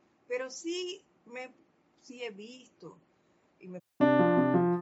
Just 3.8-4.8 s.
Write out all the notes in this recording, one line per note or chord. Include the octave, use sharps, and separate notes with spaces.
C3 D4
F3
C3
F3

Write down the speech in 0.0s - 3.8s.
Pero sí, me, sí he visto y me